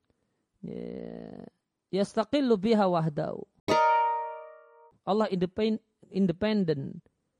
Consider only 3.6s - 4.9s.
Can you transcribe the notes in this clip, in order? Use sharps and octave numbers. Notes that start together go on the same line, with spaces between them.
A#4 D5 D#5 C#6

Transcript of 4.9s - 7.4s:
Allah independen